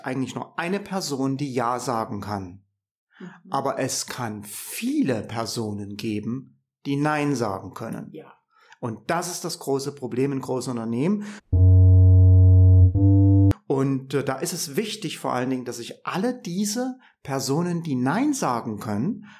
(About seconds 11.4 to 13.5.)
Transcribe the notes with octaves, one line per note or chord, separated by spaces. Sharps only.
F#2
G2